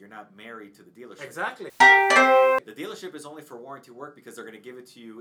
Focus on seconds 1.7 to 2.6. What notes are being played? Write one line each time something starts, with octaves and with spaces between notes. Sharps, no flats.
G4 A#4
D5
C4 C5